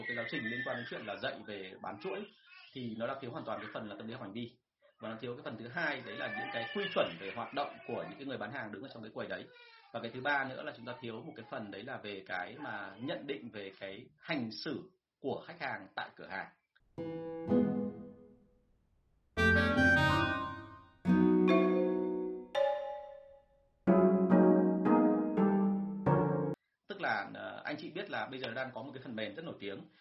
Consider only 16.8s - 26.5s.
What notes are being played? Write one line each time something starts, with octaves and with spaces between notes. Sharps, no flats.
E3
A#2 E3 G#3 B3
F2 A3 G4
B3 C#4 D4 D5 G6
F2 G5 F#6
G#2 C#3 D#4
G#2 C#4 E4 C6 D6 F#6
F#3 B3 D#4
E4 C5 E5
C#5 D5 G#5
F#3 G3 C#4 E4 F4 G#4
F#3 G#3 A#3 C#4 D#4
G#3 A#3 B3 D#4 G#4
E3 G3 G4 A4
D3 F3 C#4 A#4 C5 C#5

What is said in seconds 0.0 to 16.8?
cái giáo trình liên quan đến chuyện là dạy về bán chuỗi thì nó đã thiếu hoàn toàn cái phần là tâm lý học hành vi và nó thiếu cái phần thứ hai đấy là những cái quy chuẩn về hoạt động của những cái người bán hàng đứng ở trong cái quầy đấy. Và cái thứ ba nữa là chúng ta thiếu một cái phần đấy là về cái mà nhận định về cái hành xử của khách hàng tại cửa hàng.